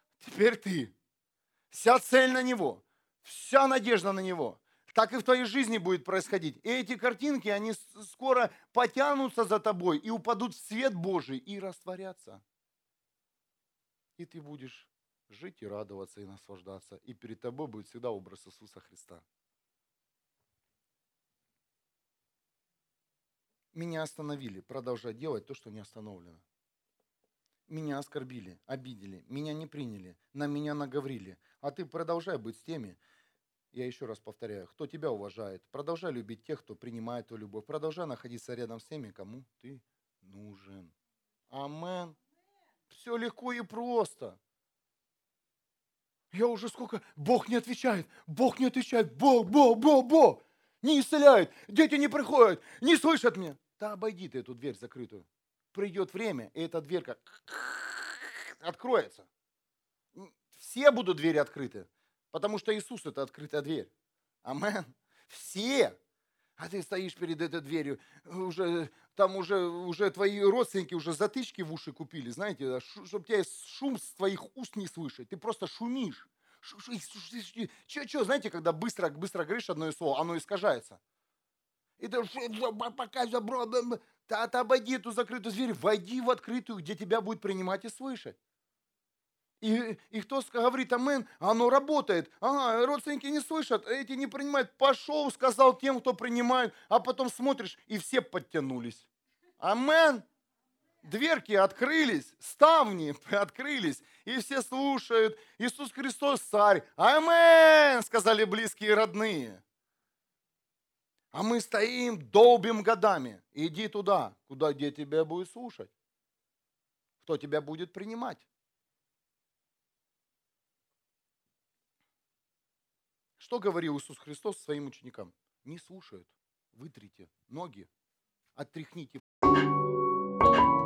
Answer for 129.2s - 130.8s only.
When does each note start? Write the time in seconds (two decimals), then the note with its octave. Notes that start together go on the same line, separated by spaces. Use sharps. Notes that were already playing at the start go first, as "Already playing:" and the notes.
129.42 D3 G3 C#4 F#4 B4 C#6
130.41 E3 A#3 C#4 C#6
130.58 B5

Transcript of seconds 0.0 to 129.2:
теперь ты. Вся цель на Него, вся надежда на Него так и в твоей жизни будет происходить. И эти картинки, они скоро потянутся за тобой и упадут в свет Божий и растворятся. И ты будешь жить и радоваться, и наслаждаться. И перед тобой будет всегда образ Иисуса Христа. Меня остановили продолжать делать то, что не остановлено. Меня оскорбили, обидели, меня не приняли, на меня наговорили. А ты продолжай быть с теми, я еще раз повторяю, кто тебя уважает, продолжай любить тех, кто принимает твою любовь, продолжай находиться рядом с теми, кому ты нужен. Амен. Все легко и просто. Я уже сколько... Бог не отвечает, Бог не отвечает, Бог, Бог, Бог, Бог. Не исцеляет, дети не приходят, не слышат меня. Да обойди ты эту дверь закрытую. Придет время, и эта дверка откроется. Все будут двери открыты. Потому что Иисус– это открытая дверь. Амен. Все. А ты стоишь перед этой дверью, уже, там уже, уже твои родственники уже затычки в уши купили, знаете, чтобы тебя шум с твоих уст не слышать. Ты просто шумишь. Че, че, знаете, когда быстро, быстро говоришь одно слово, оно искажается. И ты пока забро, ты обойди эту закрытую дверь, войди в открытую, где тебя будет принимать и слышать. И, и кто говорит амен, оно работает. Ага, родственники не слышат, эти не принимают. Пошел, сказал тем, кто принимает, а потом смотришь, и все подтянулись. Амен. Дверки открылись, ставни открылись, и все слушают. Иисус Христос царь. Амен, сказали близкие и родные. А мы стоим, долбим годами. Иди туда, куда где тебя будет слушать. Кто тебя будет принимать. Что говорил Иисус Христос своим ученикам? Не слушают. Вытрите ноги, оттряхните